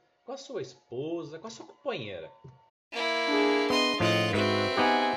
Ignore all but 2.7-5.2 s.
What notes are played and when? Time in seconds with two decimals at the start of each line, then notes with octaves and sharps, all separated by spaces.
2.92 A#3 E4
3.27 D4 G#4
3.70 B3 D#5 C6
4.00 A2 F3 F4 D#5 F#5
4.33 G#2 C4 F#4 B4 E5
4.77 B3 D#4 G4 F#5 G#5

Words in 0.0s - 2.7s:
com a sua esposa, com a sua companheira.